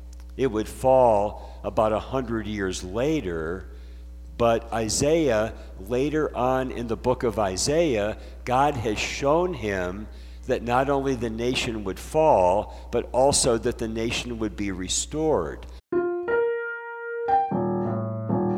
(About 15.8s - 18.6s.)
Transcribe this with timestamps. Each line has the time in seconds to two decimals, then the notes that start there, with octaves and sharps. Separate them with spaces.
15.92 F4
16.28 A#4
17.28 G5
17.51 D#1
17.85 A2
18.29 D#1